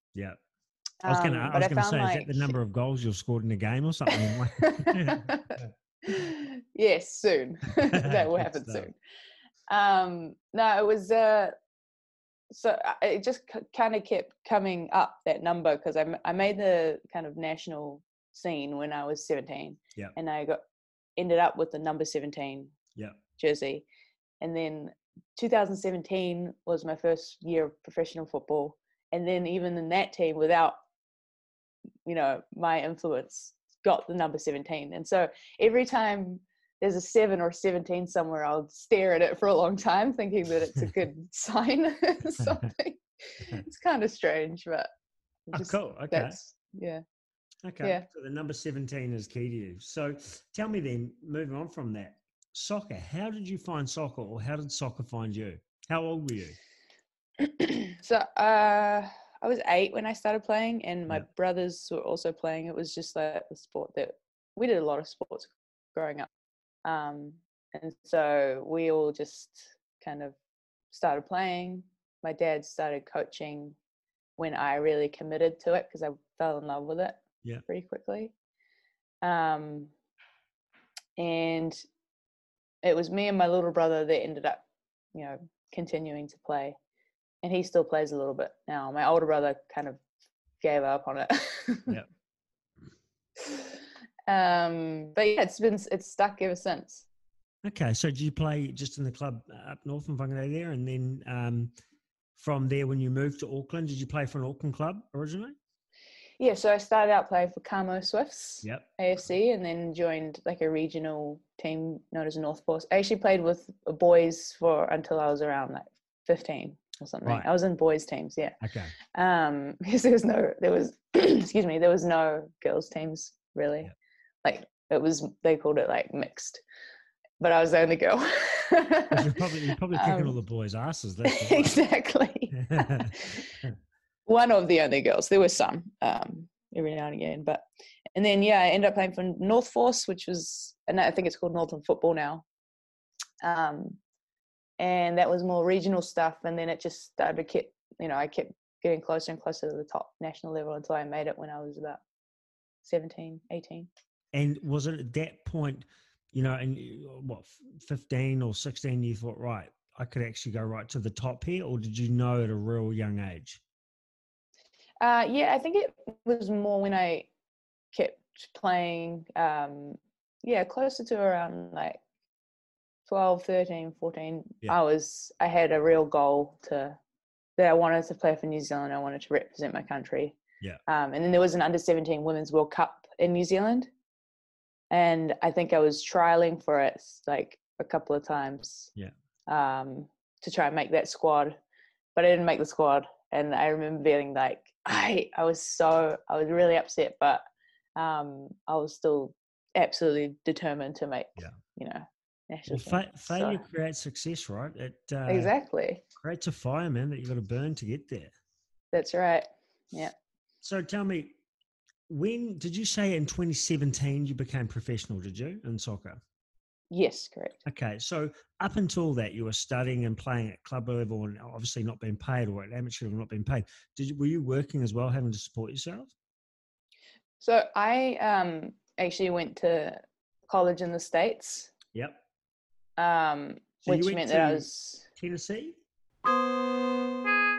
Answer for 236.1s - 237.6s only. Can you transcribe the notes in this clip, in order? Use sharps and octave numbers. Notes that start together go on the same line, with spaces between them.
B3 C5 C6 D#6 G#6
G#4